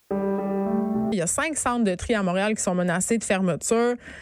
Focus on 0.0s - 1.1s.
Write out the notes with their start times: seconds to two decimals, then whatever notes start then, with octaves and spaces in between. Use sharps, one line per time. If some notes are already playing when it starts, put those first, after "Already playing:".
0.11 G3
0.38 G3
0.66 A3
0.94 C3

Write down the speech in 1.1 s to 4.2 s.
Il y a cinq centres de tri à Montréal qui sont menacés de fermeture.